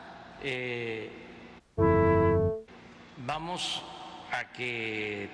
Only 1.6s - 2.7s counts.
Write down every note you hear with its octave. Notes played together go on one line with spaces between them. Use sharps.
G1 F2 A3 E4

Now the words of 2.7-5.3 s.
vamos a que